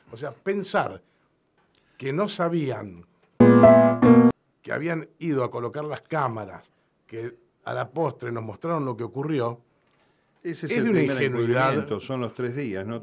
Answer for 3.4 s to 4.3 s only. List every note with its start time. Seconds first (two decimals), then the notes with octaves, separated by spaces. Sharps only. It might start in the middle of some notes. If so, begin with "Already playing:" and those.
Already playing: A#2 G#3 B3
3.63 E5
4.02 B2 A#3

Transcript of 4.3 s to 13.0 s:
que habían ido a colocar las cámaras, que a la postre nos mostraron lo que ocurrió, ese es, el primer encubrimiento, son los tres días, ¿no?